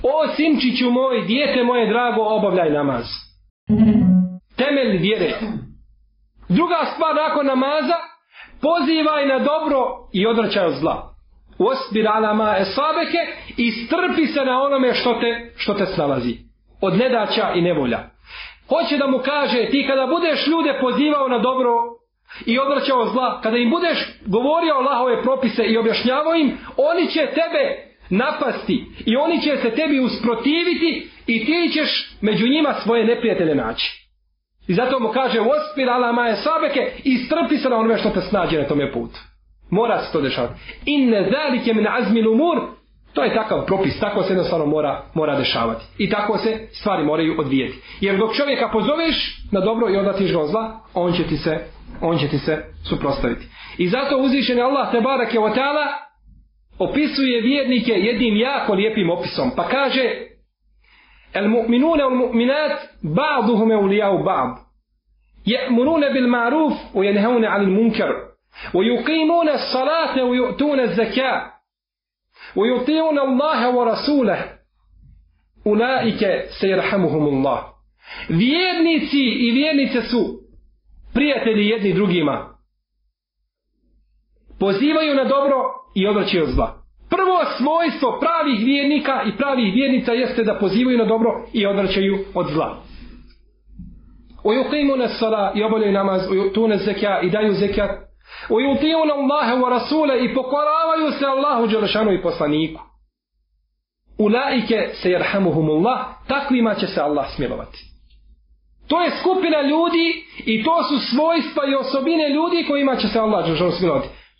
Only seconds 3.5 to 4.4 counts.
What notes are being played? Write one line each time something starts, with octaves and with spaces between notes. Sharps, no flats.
G#3
A3
G#3
B3
F#3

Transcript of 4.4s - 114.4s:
temelj vjere. Druga stvar nakon namaza, pozivaj na dobro i odvraćaj od zla. Osbir alama esabeke i strpi se na onome što te, što te snalazi. Od nedaća i nevolja. Hoće da mu kaže, ti kada budeš ljude pozivao na dobro i odvraćao zla, kada im budeš govorio Allahove propise i objašnjavao im, oni će tebe napasti i oni će se tebi usprotiviti i ti ćeš među njima svoje neprijatelje naći. I zato mu kaže Ospir ala maje sabeke i strpi se na onome što te snađe na tome putu. Mora se to dešavati. Inne zalike min azmin umur To je takav propis, tako se jednostavno mora, mora dešavati. I tako se stvari moraju odvijeti. Jer dok čovjeka pozoveš na dobro i onda ti žao zla, on će ti se, on će ti se suprostaviti. I zato uzvišen je Allah te barake o opisuje vjernike jednim jako lijepim opisom. Pa kaže المؤمنون والمؤمنات بعضهم أولياء بعض. يأمرون بالمعروف وينهون عن المنكر ويقيمون الصلاة ويؤتون الزكاة ويطيعون الله ورسوله. أولئك سيرحمهم الله. Vjernici i vjernice su prijatelji jedni drugima. Pozivaju na dobro i odvraćaju od zla. Prvo svojstvo pravih vjernika i pravih vjernica jeste da pozivaju na dobro i odvraćaju od zla. ويقيمون الصلاة يبلغ نماز ويؤتون الزكاة يدايو زكاة ويطيعون الله ورسوله i pokoravaju se Allahu dželešanu i poslaniku. Ulaike se jerhamuhumullah, takvima će se Allah smilovati. To je skupina ljudi i to su svojstva i osobine ljudi kojima će se Allah dželešanu smilovati.